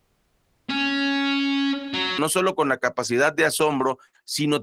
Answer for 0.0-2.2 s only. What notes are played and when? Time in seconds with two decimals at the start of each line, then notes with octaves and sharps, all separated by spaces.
0.70 C#4
1.94 F#3